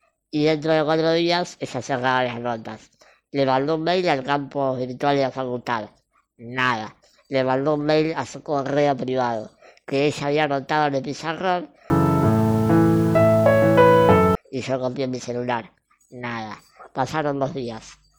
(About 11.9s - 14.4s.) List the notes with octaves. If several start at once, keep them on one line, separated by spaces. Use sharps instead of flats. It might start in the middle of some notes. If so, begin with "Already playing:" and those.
Already playing: F#2 C#3 E3 A4
A2
E3
A2 E5
C#5
E3
B4
F#2 A4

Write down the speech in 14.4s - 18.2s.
y yo copié mi celular. Nada. Pasaron dos días.